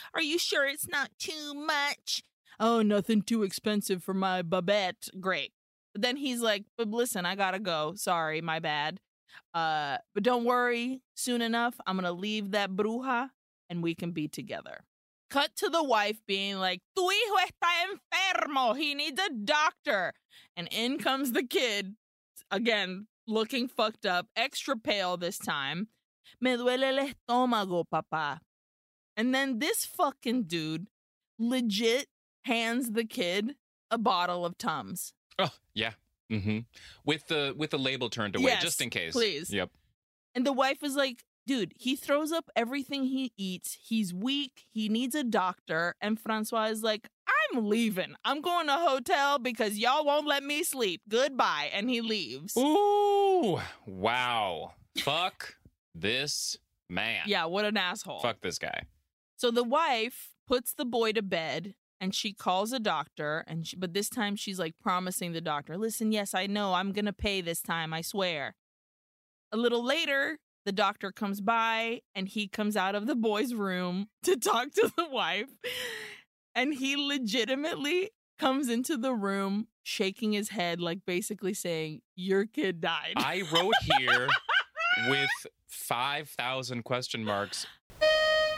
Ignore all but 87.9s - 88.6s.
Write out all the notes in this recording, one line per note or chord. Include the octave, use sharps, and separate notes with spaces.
D#5